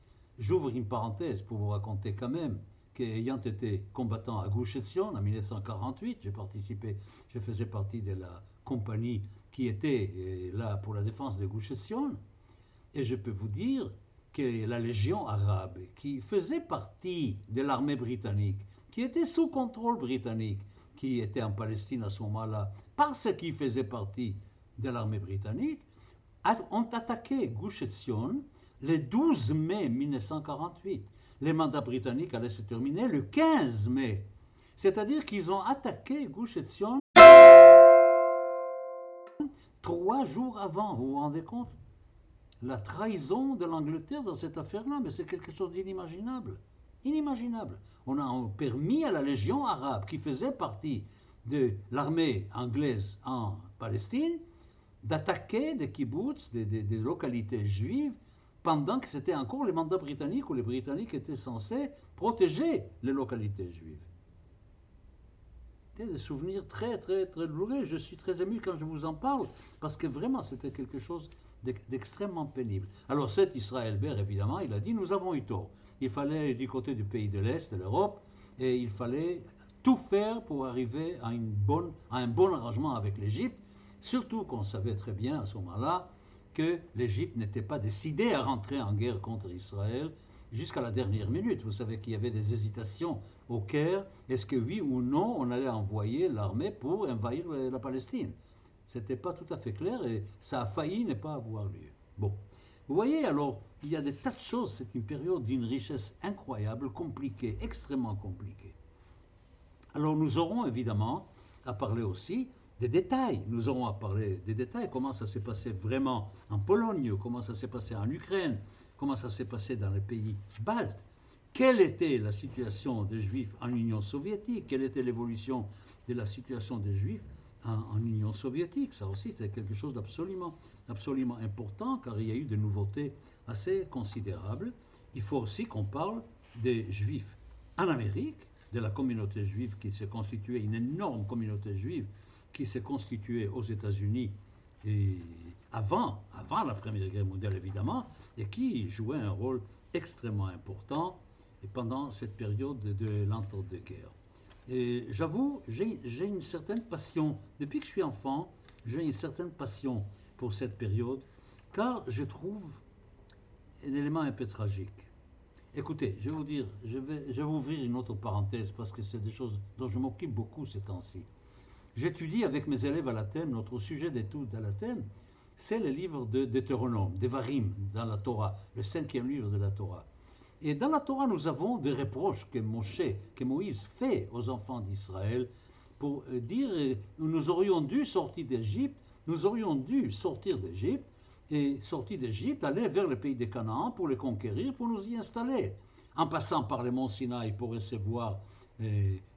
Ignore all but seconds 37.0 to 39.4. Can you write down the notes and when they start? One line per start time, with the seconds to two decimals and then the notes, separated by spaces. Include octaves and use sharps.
37.16 F4 C5 E5